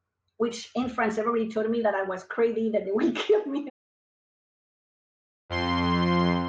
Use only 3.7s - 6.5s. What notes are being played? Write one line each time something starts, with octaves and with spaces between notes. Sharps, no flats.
F2 C6